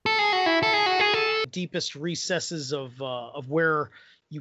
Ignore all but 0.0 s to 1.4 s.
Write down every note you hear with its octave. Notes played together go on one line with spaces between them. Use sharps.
A4
G#4
F#4
E4
A4
G#4
F#4
G#4
A4